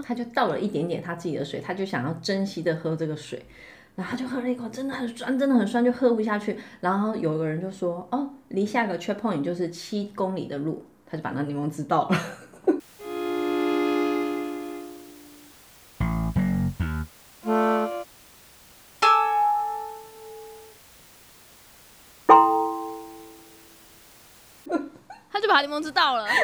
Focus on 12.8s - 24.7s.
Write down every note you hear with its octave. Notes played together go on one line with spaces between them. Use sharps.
D4 F4 G#4
A1
F#1 F#3 A#3
D#2
A3 F4 D5
A4 G#5 D6 E6
E4 A4 G5 A#5 C6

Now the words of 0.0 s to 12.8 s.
他就倒了一点点他自己的水，他就想要珍惜的喝这个水。然后就喝了一口，真的很酸，真的很酸，就喝不下去。然后有个人就说：“哦，离下个 check point 就是七公里的路。”他就把那柠檬汁倒了，